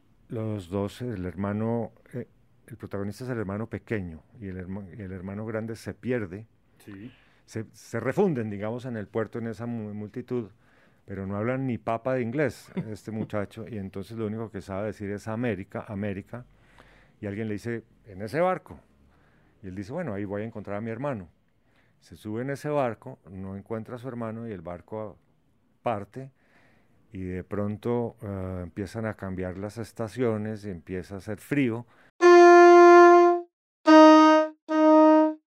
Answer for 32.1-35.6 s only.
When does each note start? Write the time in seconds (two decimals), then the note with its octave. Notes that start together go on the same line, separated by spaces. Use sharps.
32.21 F4
33.87 D#4
34.69 D#4